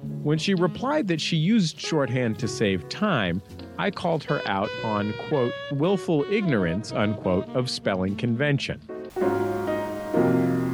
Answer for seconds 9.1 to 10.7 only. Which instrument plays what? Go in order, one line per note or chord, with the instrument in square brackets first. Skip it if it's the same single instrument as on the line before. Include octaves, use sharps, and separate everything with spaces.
[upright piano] F#4
G#2 F#3 C#4 F4
D#4
F2 C3 F#3 A#3 D#4 F4